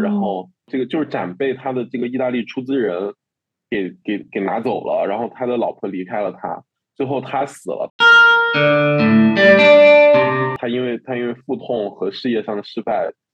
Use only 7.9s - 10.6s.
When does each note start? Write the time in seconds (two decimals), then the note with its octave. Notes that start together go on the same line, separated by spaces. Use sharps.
8.00 A#4
8.54 D3
8.99 A2
9.37 G3
9.59 D4
10.14 C3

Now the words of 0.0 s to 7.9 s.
然后这个就是展被他的这个意大利出资人给给给拿走了，然后他的老婆离开了他，最后他死了。